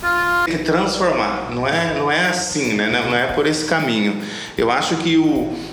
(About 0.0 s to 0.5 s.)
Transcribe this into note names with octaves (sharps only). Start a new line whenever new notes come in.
F4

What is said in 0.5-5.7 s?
que transformar. Não é não é assim, né? Não é por esse caminho. Eu acho que o